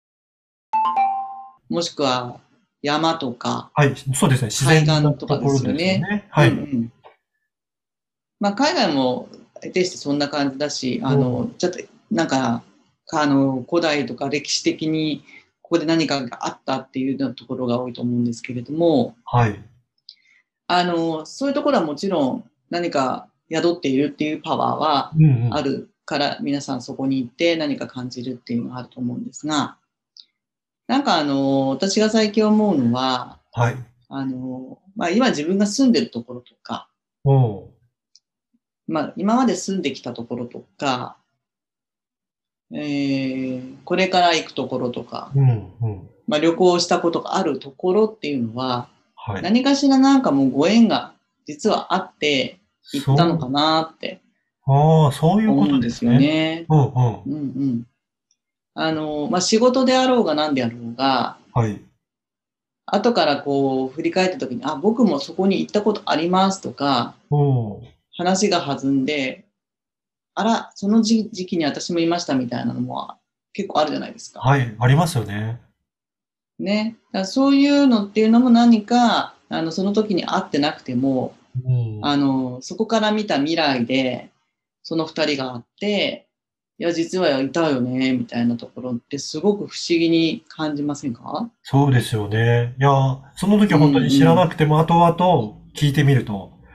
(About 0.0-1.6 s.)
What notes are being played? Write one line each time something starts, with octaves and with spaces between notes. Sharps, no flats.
A5
C6
G5